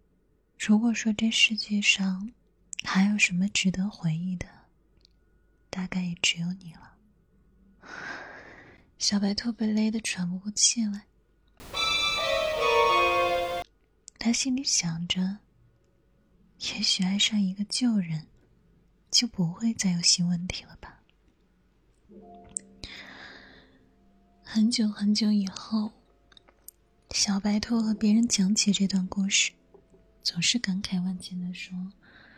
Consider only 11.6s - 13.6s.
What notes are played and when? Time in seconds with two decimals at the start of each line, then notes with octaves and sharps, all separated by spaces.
11.74 D6 E6
12.20 C#5 D#5 E5
12.56 A#4 B4 D5 C#6 D#6
12.92 F4 C5 F5